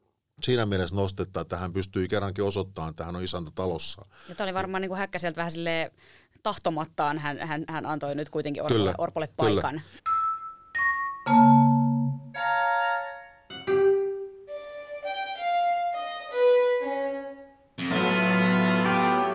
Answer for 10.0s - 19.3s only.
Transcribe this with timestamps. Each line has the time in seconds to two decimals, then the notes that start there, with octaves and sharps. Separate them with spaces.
10.06 E6
10.75 C#6 A#6
11.26 C#3 A#3 A5
12.35 C#5 F5 A5 A#5
13.50 F#5
13.67 G4
14.49 D5
15.04 G5
15.37 F5
15.94 D#5
16.30 B4
16.81 C#4
17.79 F2
17.91 A2 F#3 A3 B3 F4 A4
18.85 G4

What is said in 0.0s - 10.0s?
siinä mielessä nostetta, että hän pystyi kerrankin osoittamaan, että hän on isäntä talossa. Ja tämä oli varmaan niin kuin Häkkäseltä vähän sille tahtomattaan, hän, hän, hän antoi nyt kuitenkin Orpolle, kyllä, Orpolle paikan. Kyllä.